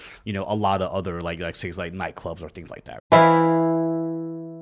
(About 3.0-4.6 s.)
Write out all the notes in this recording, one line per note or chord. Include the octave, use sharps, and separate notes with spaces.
E3 E4 F5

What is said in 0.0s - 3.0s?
you know, a lot of other like like things like nightclubs or things like that.